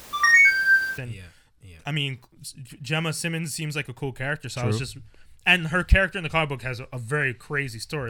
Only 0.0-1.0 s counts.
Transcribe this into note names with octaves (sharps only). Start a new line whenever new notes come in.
D6
A#6
C#7
G6